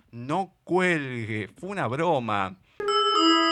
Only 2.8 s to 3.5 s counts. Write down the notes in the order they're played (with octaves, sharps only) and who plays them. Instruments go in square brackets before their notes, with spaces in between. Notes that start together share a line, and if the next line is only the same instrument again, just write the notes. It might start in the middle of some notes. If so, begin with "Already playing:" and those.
Already playing: [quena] G#4
[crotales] E6
[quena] E4 [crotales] D#6